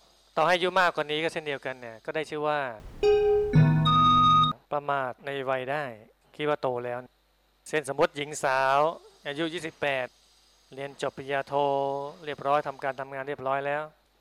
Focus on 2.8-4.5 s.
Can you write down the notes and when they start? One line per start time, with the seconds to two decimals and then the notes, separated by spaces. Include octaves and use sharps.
3.03 G#4 G5
3.53 A2 D#3 B3
3.85 D#6